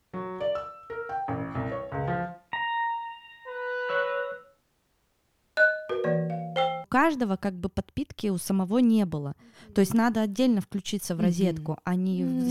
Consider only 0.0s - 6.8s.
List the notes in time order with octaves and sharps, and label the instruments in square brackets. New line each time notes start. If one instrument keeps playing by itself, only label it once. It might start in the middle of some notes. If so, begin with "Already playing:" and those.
[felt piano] F#3
D5
E6
A#4
G5
A1
C2
C#5
C#2
F3
[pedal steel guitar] A#5
[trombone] B4
[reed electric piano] C#5 E6 F#6
[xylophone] D#5 F#6
[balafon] F#4 A#4 B4
E3 A#3 D5
F5
[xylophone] C5 G5 E6